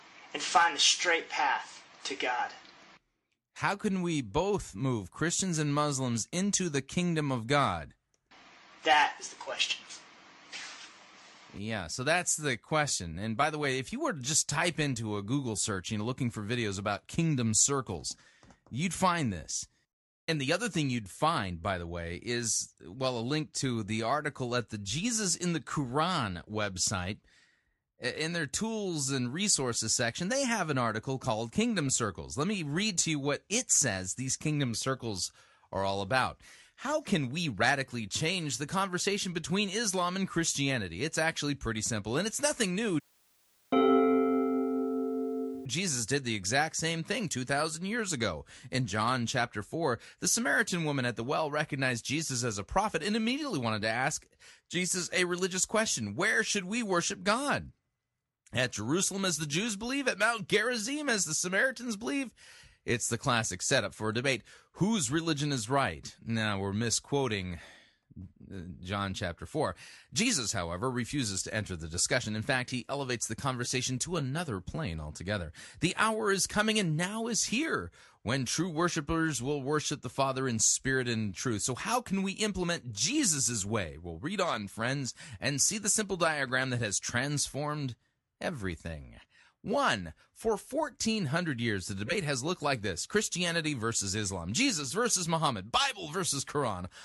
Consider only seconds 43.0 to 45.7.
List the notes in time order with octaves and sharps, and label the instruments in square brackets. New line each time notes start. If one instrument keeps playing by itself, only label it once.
[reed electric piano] C4 G4 [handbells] A4 F5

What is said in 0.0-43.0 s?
and find the straight path to God. How can we both move Christians and Muslims into the kingdom of God? That is the question. Yeah, so that's the question. And by the way, if you were to just type into a Google search, you know, looking for videos about kingdom circles, you'd find this. And the other thing you'd find, by the way, is, well, a link to the article at the Jesus in the Quran website. In their tools and resources section, they have an article called Kingdom Circles. Let me read to you what it says these kingdom circles are all about. How can we radically change the conversation between Islam and Christianity? It's actually pretty simple, and it's nothing new.